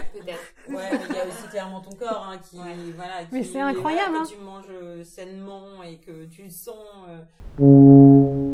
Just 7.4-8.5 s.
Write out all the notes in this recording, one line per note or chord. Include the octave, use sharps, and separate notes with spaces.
C#3